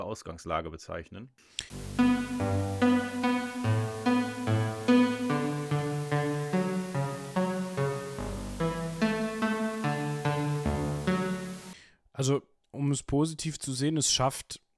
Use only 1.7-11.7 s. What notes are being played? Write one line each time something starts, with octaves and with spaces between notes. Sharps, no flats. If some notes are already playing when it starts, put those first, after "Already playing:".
Already playing: G1
B3
G2
B3
B3
A2
B3
A2
B3
D3
D3
D3
F#3
C#3
F#3
C#3
G1
E3
A3
A3
D3
D3
D2
F#3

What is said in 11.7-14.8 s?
Also, um es positiv zu sehen, es schafft